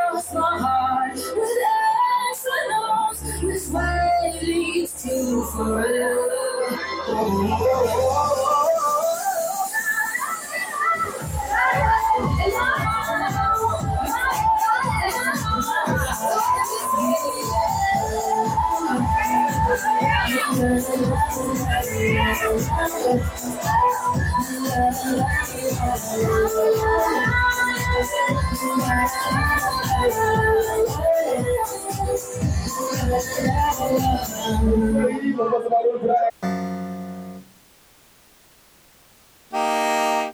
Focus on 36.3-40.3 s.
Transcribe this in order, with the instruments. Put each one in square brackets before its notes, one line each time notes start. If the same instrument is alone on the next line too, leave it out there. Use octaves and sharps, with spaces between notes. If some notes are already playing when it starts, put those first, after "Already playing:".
[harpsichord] F#2 F3 A5
[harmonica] A#3 D#4 G4